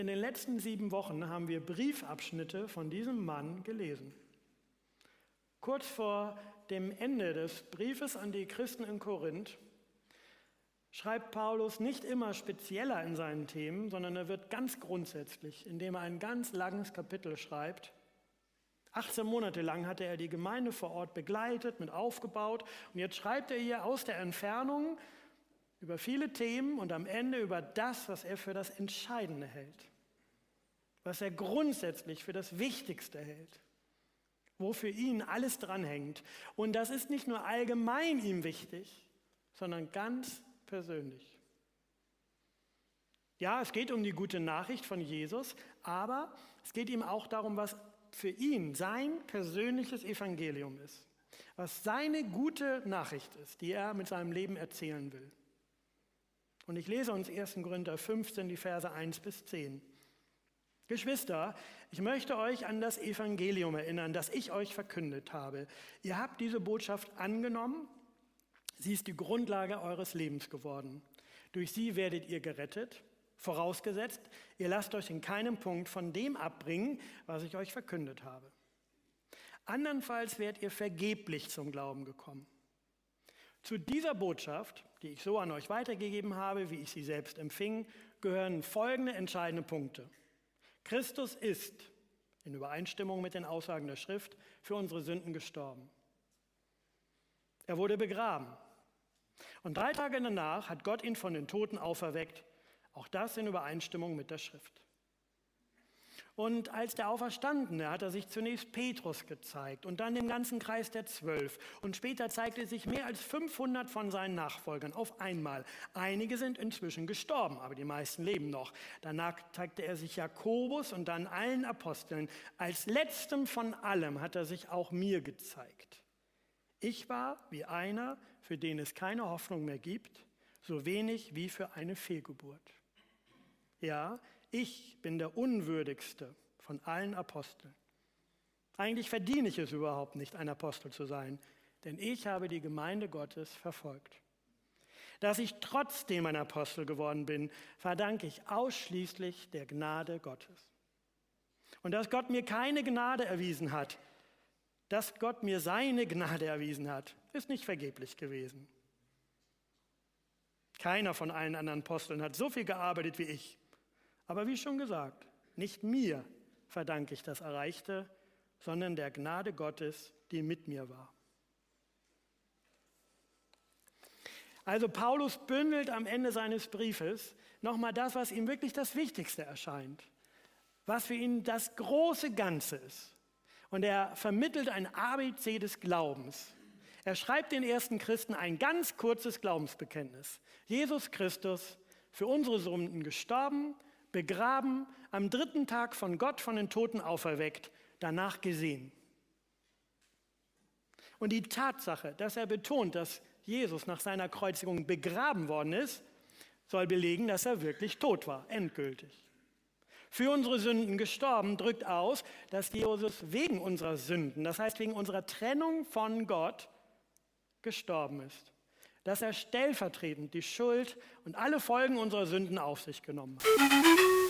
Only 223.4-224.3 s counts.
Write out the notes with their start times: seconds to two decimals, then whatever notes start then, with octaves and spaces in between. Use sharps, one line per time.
223.44 A4
223.58 C#4
223.70 C#4
223.83 E4
223.97 F#4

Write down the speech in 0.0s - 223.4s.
in den letzten sieben Wochen haben wir Briefabschnitte von diesem Mann gelesen. Kurz vor dem Ende des Briefes an die Christen in Korinth schreibt Paulus nicht immer spezieller in seinen Themen, sondern er wird ganz grundsätzlich, indem er ein ganz langes Kapitel schreibt, 18 Monate lang hatte er die Gemeinde vor Ort begleitet, mit aufgebaut. Und jetzt schreibt er hier aus der Entfernung über viele Themen und am Ende über das, was er für das Entscheidende hält. Was er grundsätzlich für das Wichtigste hält. Wo für ihn alles dranhängt. Und das ist nicht nur allgemein ihm wichtig, sondern ganz persönlich. Ja, es geht um die gute Nachricht von Jesus, aber es geht ihm auch darum, was für ihn sein persönliches Evangelium ist, was seine gute Nachricht ist, die er mit seinem Leben erzählen will. Und ich lese uns 1. Korinther 15, die Verse 1 bis 10. Geschwister, ich möchte euch an das Evangelium erinnern, das ich euch verkündet habe. Ihr habt diese Botschaft angenommen, sie ist die Grundlage eures Lebens geworden. Durch sie werdet ihr gerettet Vorausgesetzt, ihr lasst euch in keinem Punkt von dem abbringen, was ich euch verkündet habe. Andernfalls werdet ihr vergeblich zum Glauben gekommen. Zu dieser Botschaft, die ich so an euch weitergegeben habe, wie ich sie selbst empfing, gehören folgende entscheidende Punkte. Christus ist, in Übereinstimmung mit den Aussagen der Schrift, für unsere Sünden gestorben. Er wurde begraben. Und drei Tage danach hat Gott ihn von den Toten auferweckt auch das in Übereinstimmung mit der Schrift. Und als der Auferstandene hat er sich zunächst Petrus gezeigt und dann dem ganzen Kreis der Zwölf. Und später zeigte sich mehr als 500 von seinen Nachfolgern auf einmal. Einige sind inzwischen gestorben, aber die meisten leben noch. Danach zeigte er sich Jakobus und dann allen Aposteln. Als letztem von allem hat er sich auch mir gezeigt. Ich war wie einer, für den es keine Hoffnung mehr gibt, so wenig wie für eine Fehlgeburt. Ja, ich bin der unwürdigste von allen Aposteln. Eigentlich verdiene ich es überhaupt nicht, ein Apostel zu sein, denn ich habe die Gemeinde Gottes verfolgt. Dass ich trotzdem ein Apostel geworden bin, verdanke ich ausschließlich der Gnade Gottes. Und dass Gott mir keine Gnade erwiesen hat, dass Gott mir seine Gnade erwiesen hat, ist nicht vergeblich gewesen. Keiner von allen anderen Aposteln hat so viel gearbeitet wie ich. Aber wie schon gesagt, nicht mir verdanke ich das Erreichte, sondern der Gnade Gottes, die mit mir war. Also Paulus bündelt am Ende seines Briefes nochmal das, was ihm wirklich das Wichtigste erscheint, was für ihn das große Ganze ist. Und er vermittelt ein ABC des Glaubens. Er schreibt den ersten Christen ein ganz kurzes Glaubensbekenntnis. Jesus Christus, für unsere Sünden gestorben, begraben, am dritten Tag von Gott von den Toten auferweckt, danach gesehen. Und die Tatsache, dass er betont, dass Jesus nach seiner Kreuzigung begraben worden ist, soll belegen, dass er wirklich tot war, endgültig. Für unsere Sünden gestorben drückt aus, dass Jesus wegen unserer Sünden, das heißt wegen unserer Trennung von Gott, gestorben ist. Dass er stellvertretend die Schuld und alle Folgen unserer Sünden auf sich genommen